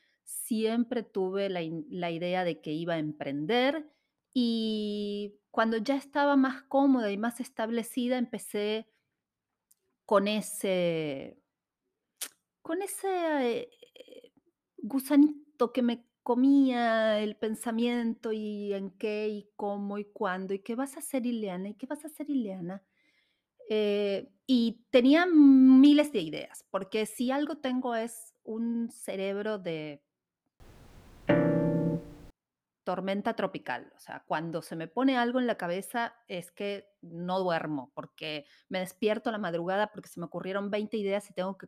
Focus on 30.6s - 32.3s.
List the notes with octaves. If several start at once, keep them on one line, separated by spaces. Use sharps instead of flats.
C3 E3 F3 A#3 C#4 D4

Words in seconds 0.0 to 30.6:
Siempre tuve la, la idea de que iba a emprender y cuando ya estaba más cómoda y más establecida, empecé con ese, con ese eh, gusanito que me comía el pensamiento y en qué y cómo y cuándo y qué vas a hacer, Ileana, y qué vas a hacer, Ileana. Eh, y tenía miles de ideas, porque si algo tengo es un cerebro de